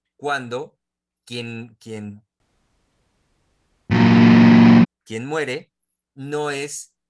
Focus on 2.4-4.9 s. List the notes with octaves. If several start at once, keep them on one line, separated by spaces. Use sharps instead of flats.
A#2 F#3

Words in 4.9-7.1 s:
quien muere no es